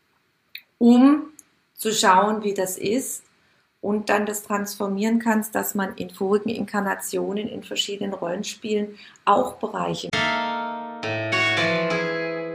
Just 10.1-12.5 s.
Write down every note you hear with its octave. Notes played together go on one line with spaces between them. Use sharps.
A#3 D#4 A4 E5 F5
A2
F#4 C#5 F#5
E3 F3 F4 D5 G#5 A5
E4 G#4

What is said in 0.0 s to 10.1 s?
um zu schauen, wie das ist und dann das transformieren kannst, dass man in vorigen Inkarnationen in verschiedenen Rollenspielen auch Bereiche